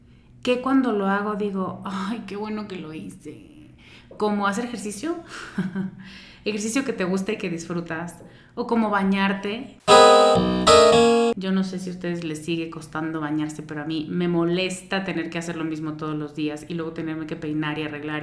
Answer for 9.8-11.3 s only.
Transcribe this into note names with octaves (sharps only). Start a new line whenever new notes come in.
G#3 B3 C4 G#4 A#4 B4
B1
A3 C#4 D4 A#4 D#5 E5
A#3 C#4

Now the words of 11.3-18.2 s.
Yo no sé si a ustedes les sigue costando bañarse, pero a mí me molesta tener que hacer lo mismo todos los días y luego tenerme que peinar y arreglar